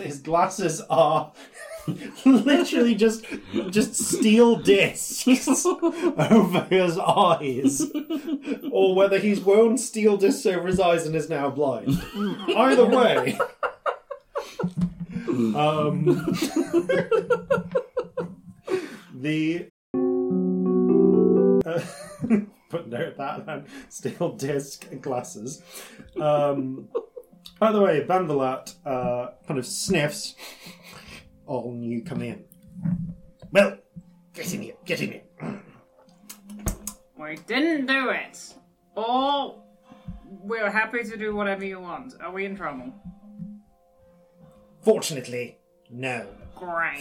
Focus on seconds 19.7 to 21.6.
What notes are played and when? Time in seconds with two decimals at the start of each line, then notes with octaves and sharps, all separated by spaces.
19.94 C4 F#4
20.30 F#3
20.66 B3 F#4
20.89 E4 G4
21.02 F#3
21.13 F#4 A4
21.36 B3 G4 B4